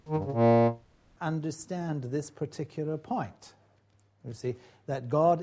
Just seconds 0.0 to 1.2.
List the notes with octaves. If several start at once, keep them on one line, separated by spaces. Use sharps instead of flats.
D#3
G2
C#3
A#2